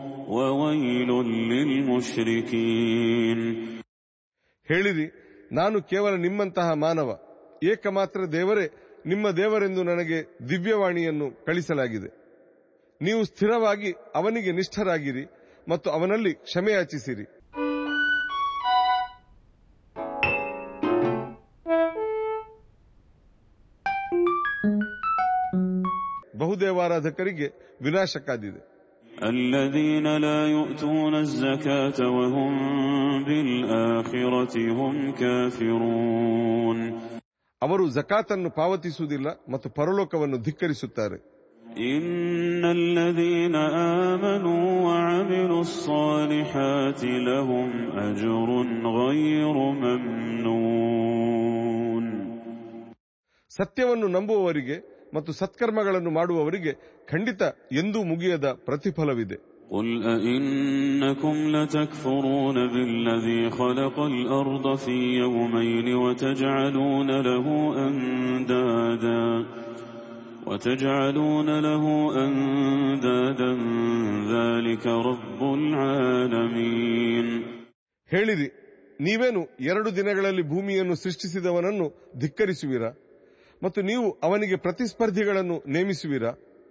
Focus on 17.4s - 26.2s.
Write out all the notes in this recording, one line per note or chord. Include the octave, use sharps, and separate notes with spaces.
D4 B4
F#6
C#6
F#5 B5
E3 A3 B3 C#4 A4
G3 G#4 B4 C5 A#5 E7
A#2 F#3 A3 C4 D#4 F#4 C6
C3 A3 A4 G5
E4
A4
G5
F4
D6
G#6
G#3
F#6
E6
F#5
F#3
C#6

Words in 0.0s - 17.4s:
وويل للمشركين ಹೇಳಿರಿ ನಾನು ಕೇವಲ ನಿಮ್ಮಂತಹ ಮಾನವ ಏಕಮಾತ್ರ ದೇವರೇ ನಿಮ್ಮ ದೇವರೆಂದು ನನಗೆ ದಿವ್ಯವಾಣಿಯನ್ನು ಕಳಿಸಲಾಗಿದೆ ನೀವು ಸ್ಥಿರವಾಗಿ ಅವನಿಗೆ ನಿಷ್ಠರಾಗಿರಿ ಮತ್ತು ಅವನಲ್ಲಿ ಕ್ಷಮೆಯಾಚಿಸಿರಿ